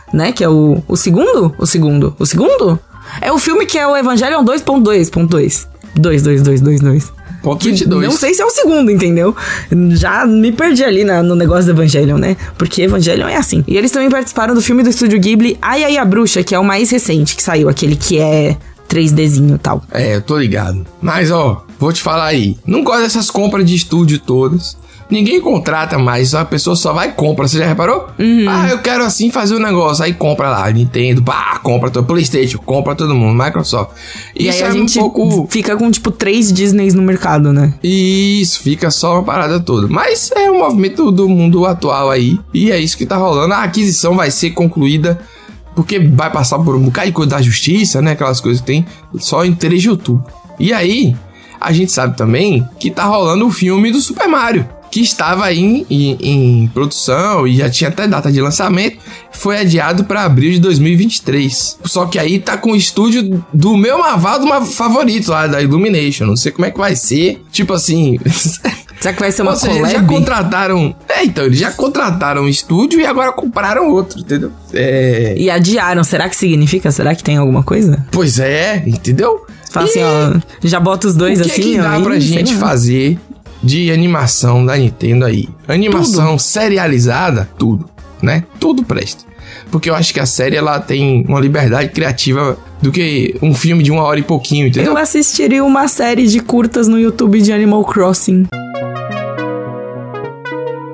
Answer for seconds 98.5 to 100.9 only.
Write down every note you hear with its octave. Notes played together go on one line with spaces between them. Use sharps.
B2 F5
C#5
B2
D#5
G#3 D#5
C#5
D#4 B4
B2
B2
G#4
C#3 A#4
B4
D#4
A#4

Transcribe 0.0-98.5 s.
né? Que é o, o segundo? O segundo? O segundo? É o filme que é o Evangelion 2.2.2. 2, 2, 2, 2, 2. Copa 22. Não sei se é o segundo, entendeu? Já me perdi ali na, no negócio do Evangelion, né? Porque Evangelion é assim. E eles também participaram do filme do estúdio Ghibli, Ai Ai a Bruxa, que é o mais recente que saiu, aquele que é 3Dzinho e tal. É, eu tô ligado. Mas, ó, vou te falar aí. Não gosto dessas compras de estúdio todas. Ninguém contrata mais, a pessoa só vai e compra. Você já reparou? Uhum. Ah, eu quero assim fazer um negócio. Aí compra lá, Nintendo, pá, compra todo Playstation, compra todo mundo, Microsoft. E Isso aí a é gente um pouco. fica com, tipo, três Disneys no mercado, né? Isso, fica só uma parada toda. Mas é um movimento do mundo atual aí. E é isso que tá rolando. A aquisição vai ser concluída. Porque vai passar por um bocado de coisa da justiça, né? Aquelas coisas que tem só em 3 de outubro. E aí, a gente sabe também que tá rolando o filme do Super Mario. Que estava aí em, em- em produção e já tinha até data de lançamento. Foi adiado para abril de 2023. Só que aí tá com o estúdio do meu Marvado ma- favorito lá, da Illumination. Não sei como é que vai ser. Tipo assim. Será que vai ser uma Ou seja, eles já contrataram. É, então, eles já contrataram um estúdio e agora compraram outro, entendeu? É. E adiaram. Será que significa? Será que tem alguma coisa? Pois é, entendeu? Fala assim, E ó, já bota os dois o que assim, é que dá ó, pra gente fazer de animação da Nintendo aí? Animação serializada, tudo, né? Tudo presta. Porque eu acho que a série ela tem uma liberdade criativa do que um filme de uma hora e pouquinho, entendeu? Eu assistiria uma série de curtas no YouTube de Animal Crossing.